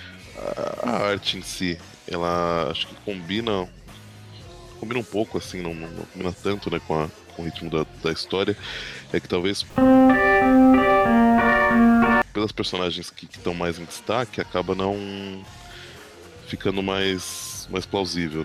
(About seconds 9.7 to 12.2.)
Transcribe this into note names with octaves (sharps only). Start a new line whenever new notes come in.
C4
G4 D5
C4
G4 D5
A#3
F#4 A#4 D5
A#3
F#4 A#4 D5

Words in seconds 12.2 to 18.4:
pelas personagens que estão mais em destaque acaba não ficando mais mais plausível,